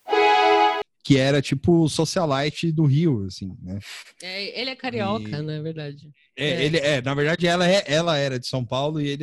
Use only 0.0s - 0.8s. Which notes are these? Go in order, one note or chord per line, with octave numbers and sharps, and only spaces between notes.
E4 G#4 F#5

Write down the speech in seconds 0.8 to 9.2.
que era tipo socialite do Rio, assim, né? É, ele é carioca, e... na é verdade. É, é, ele é, na verdade, ela, é, ela era de São Paulo e ele